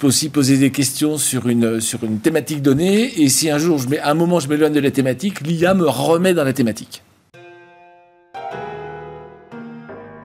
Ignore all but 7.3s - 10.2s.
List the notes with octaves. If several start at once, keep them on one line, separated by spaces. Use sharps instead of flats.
F3
A#4 C#5 E5 F5 G5
D#1 E4 F#4 G#4 B4
D#3 A#3
G#1